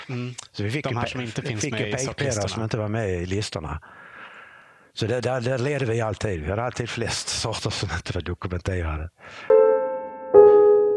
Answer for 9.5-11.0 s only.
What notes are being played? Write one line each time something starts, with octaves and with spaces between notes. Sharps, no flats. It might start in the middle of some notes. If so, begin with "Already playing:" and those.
Already playing: A4 C5
G#4 B4